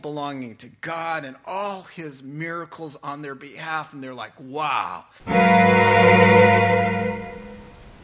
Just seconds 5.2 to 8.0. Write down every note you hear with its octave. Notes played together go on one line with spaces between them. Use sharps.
G#2 F#3 A#4 B4 F5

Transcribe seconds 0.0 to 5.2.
belonging to God and all his miracles on their behalf. And they're like, wow.